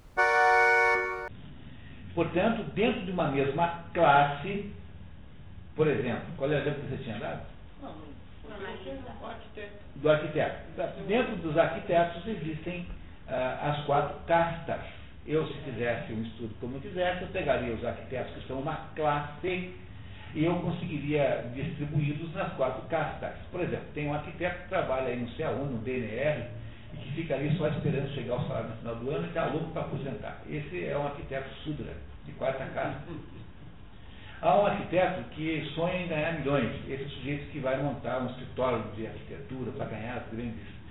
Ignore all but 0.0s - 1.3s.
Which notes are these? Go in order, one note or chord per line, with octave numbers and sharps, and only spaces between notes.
F#4 A#4 D5 F#5